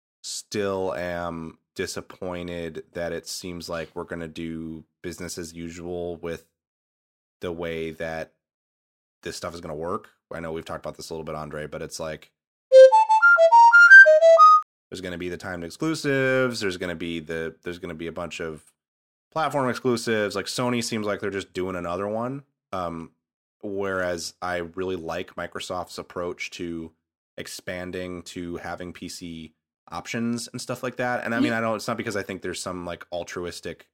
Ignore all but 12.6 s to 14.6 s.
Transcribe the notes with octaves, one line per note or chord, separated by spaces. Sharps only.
C5
A5
A5
F6
E5
A#5
F6
G6
D#5
E5
D#6